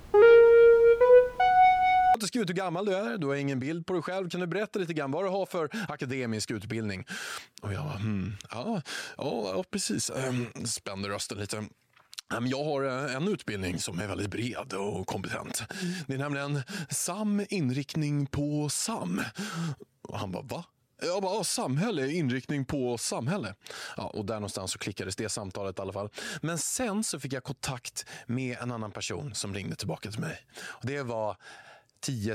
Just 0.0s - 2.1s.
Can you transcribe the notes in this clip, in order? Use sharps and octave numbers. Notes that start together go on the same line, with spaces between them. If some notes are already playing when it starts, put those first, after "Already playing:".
G#4
A#4
B4
F#5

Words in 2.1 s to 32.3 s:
inte skrivit hur gammal du är, du har ingen bild på dig själv. Kan du berätta lite grann vad du har för akademisk utbildning? Och jag hmm, ja, ja, precis. Ehm, Spände rösten lite. Ehm, jag har eh, en utbildning som är väldigt bred och kompetent. Det är nämligen SAM inriktning på SAM. Och han bara, va? Jag bara, samhälle, inriktning på samhälle. Ja, och där någonstans så klickades det samtalet i alla fall. Men sen så fick jag kontakt med en annan person som ringde tillbaka till mig. Och det var 10